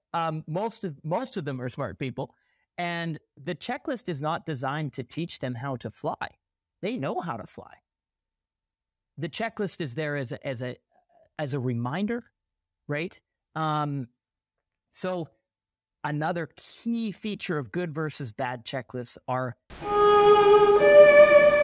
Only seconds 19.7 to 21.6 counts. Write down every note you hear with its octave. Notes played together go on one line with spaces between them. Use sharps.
G#4
D5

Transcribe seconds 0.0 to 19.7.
um, most of most of them are smart people. And the checklist is not designed to teach them how to fly. They know how to fly. The checklist is there as a as a as a reminder, right? Um, so Another key feature of good versus bad checklists are